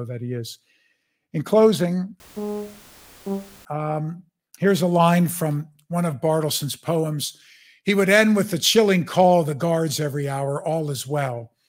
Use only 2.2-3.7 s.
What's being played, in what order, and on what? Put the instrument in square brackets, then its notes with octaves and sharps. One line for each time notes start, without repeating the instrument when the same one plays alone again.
[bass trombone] G#3
G3